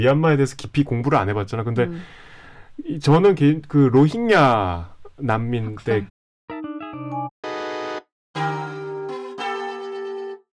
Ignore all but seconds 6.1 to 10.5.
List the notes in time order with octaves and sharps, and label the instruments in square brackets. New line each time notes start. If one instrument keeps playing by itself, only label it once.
[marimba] D#4 [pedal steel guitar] A#4 E5 A5
[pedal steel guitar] D4
G#4 E5
[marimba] C3 [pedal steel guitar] D4 D#4 D5
[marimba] G#5 C#6
[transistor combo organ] D#4 F#4 G#4 A4 B4 D#5
[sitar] D3 G4 A#4
B3
A#3 G4 A4